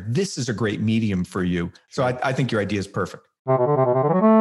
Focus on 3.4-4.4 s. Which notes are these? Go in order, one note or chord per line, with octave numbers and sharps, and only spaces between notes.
C3
B2
D3
C3
B2
C3
D3
E3
F#3
A3